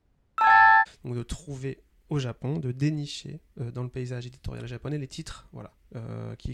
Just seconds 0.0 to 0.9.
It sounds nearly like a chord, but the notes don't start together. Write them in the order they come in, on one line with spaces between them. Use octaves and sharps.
E6 A5 G#6 G5 A6